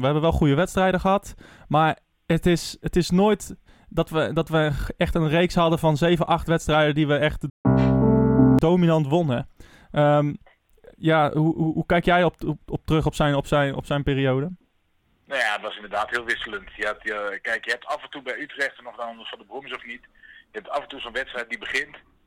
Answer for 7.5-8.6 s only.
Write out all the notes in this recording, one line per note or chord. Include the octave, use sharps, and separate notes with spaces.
C2
A3
C3